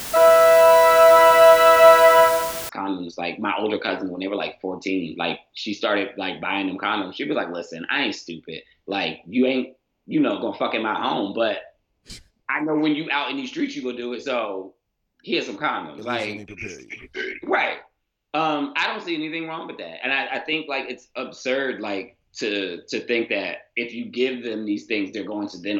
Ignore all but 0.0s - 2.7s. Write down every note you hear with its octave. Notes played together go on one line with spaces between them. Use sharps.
E4 B4 E5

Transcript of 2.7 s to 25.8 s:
condoms. Like my older cousin when they were like 14, like she started like buying them condoms. She was like, "Listen, I ain't stupid. Like you ain't, you know, gonna fuck in my home, but I know when you out in these streets you gonna do it. So here's some condoms. Like right. Um, I don't see anything wrong with that, and I, I think like it's absurd. Like to to think that if you give them these things, they're going to then